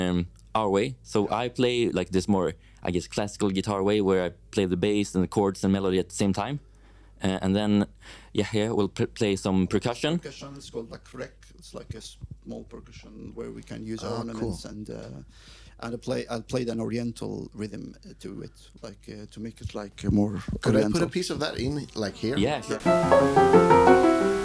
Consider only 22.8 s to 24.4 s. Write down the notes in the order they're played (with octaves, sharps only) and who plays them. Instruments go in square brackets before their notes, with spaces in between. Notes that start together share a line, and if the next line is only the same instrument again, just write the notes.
[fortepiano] F3 E5
F2
C#5
C#3
F2 G4
F3 A4
F2 A#4
C4 F#4
E4
G3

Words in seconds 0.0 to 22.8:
um, our way. So I play like this more, I guess, classical guitar way where I play the bass and the chords and melody at the same time. Uh, and then Yahya will p- play some percussion. percussion is called like riq it's like a small percussion where we can use Ah, ornaments cool. and uh, and I play I played an oriental rhythm to it like uh, to make it like more Could I put a piece of that in, like here? Yeah, sure.